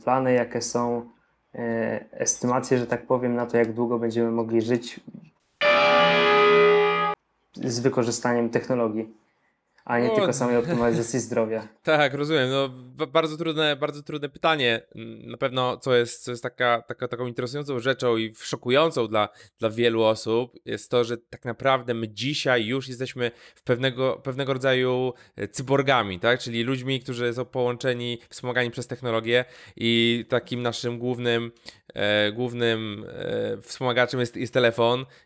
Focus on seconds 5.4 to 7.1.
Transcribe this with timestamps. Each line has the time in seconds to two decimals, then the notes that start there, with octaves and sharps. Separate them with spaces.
5.62 G#4 D5